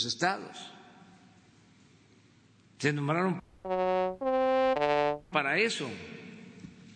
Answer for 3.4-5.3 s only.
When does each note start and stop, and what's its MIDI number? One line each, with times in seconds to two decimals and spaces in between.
3.65 4.09 54
4.22 4.71 60
4.76 5.11 50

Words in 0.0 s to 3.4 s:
estados. Se nombraron